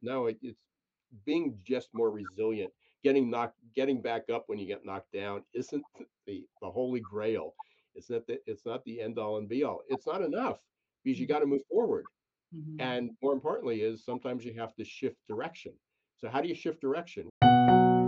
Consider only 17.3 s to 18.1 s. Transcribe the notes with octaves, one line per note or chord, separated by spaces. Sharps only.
B2 F#5
F#3 F#5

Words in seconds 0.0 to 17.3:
No, it, it's being just more resilient. Getting knocked, getting back up when you get knocked down isn't the, the holy grail. It's not the, it's not the end all and be all. It's not enough because you mm-hmm. got to move forward. Mm-hmm. And more importantly, is sometimes you have to shift direction. So how do you shift direction?